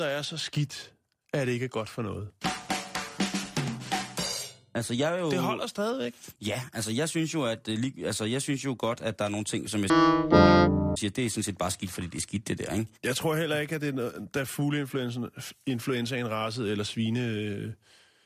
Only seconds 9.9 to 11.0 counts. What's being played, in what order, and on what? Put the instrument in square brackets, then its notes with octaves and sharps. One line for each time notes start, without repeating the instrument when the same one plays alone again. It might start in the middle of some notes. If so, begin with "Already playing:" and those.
Already playing: [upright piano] D#3 [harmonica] E3
[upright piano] F2 D3 G3 [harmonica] F3